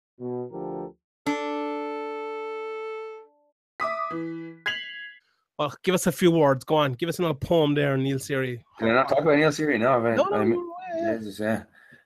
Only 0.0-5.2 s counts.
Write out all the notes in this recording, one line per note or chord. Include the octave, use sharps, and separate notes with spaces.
B2
D2 D3 F3 G4 A4 A#4
D4 A4
E5 D6 D#6 B6
E3
G#6 B6 C7 F7 F#7